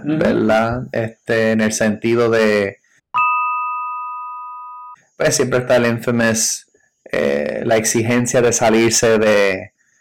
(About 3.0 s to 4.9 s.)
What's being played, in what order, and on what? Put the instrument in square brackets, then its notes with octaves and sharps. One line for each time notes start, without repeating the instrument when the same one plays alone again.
[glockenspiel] B5 D#6 E7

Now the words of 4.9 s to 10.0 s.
pues siempre está el infamous, eh, la exigencia de salirse de,